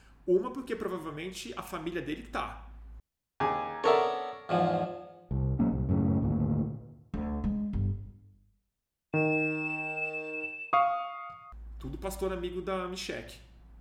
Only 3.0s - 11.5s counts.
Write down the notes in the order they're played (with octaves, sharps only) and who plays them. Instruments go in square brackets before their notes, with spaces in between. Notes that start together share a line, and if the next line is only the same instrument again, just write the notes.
[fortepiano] D#2 G#4
[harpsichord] B3 D4 C#5 [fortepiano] A4 A#4 E5
[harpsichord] E2 G#2 F3
[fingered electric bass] C2
A#2 F#3 A#3 C#4
C2
F#2 A2 C#3
G#1 D2 A#2
[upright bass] D2
G#3
G1
[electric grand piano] D#3 [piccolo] E7
[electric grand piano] F5 C#6 D#6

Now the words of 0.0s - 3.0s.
Uma porque provavelmente a família dele tá.